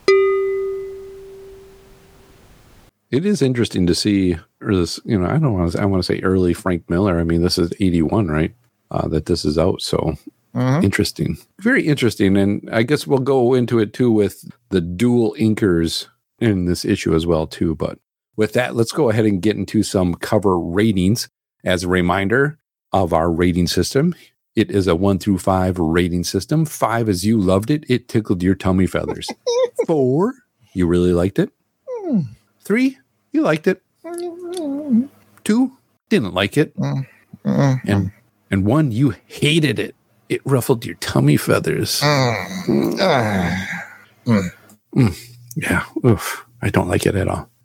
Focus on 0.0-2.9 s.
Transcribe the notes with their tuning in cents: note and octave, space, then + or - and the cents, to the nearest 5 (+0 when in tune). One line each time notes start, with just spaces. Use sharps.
G4 -15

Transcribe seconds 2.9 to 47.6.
It is interesting to see or this, you know, I don't want to I want to say early Frank Miller. I mean, this is 81, right? Uh, that this is out. So Mhm. interesting. Very interesting. And I guess we'll go into it too with the dual inkers in this issue as well, too. But with that, let's go ahead and get into some cover ratings. As a reminder of our rating system, it is a one through five rating system. Five is you loved it, it tickled your tummy feathers. Four, you really liked it. Three, you liked it. Two, didn't like it. Mm. And and one you hated it. It ruffled your tummy feathers. Mm. Ah. Yeah, oof, I don't like it at all.